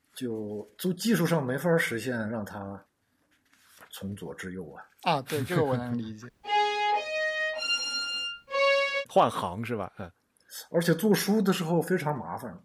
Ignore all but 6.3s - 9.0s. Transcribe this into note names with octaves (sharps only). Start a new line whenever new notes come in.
G#4
D#5
F6
C#5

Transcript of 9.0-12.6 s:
换行是吧？嗯，而且做书的时候非常麻烦。